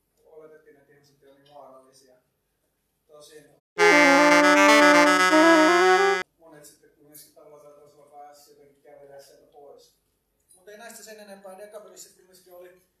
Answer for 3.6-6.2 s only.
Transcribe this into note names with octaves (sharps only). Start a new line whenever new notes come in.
F3 G#4
D4
C#4
D4
F3
F#3
G3
A3
F#3
F3
F#3
F#3
F#3 D#4
E4
D#4
F4
F#4
G4